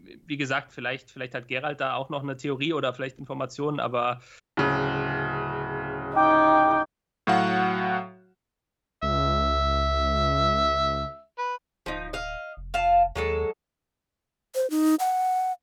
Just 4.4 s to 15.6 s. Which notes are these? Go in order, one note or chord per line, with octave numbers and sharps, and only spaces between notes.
D1 C#3
D#4 G5 D6
A2 F#3 F#4 F5 F#5
C#2 E5
B4
D1 F3 D#4
D#5 F5
F1
F4 F5 A5
D#2 F#3 G#3 A4
C5
D#4
F#5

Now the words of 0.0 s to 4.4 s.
wie gesagt, vielleicht, vielleicht hat Gerald da auch noch eine Theorie oder vielleicht Informationen, aber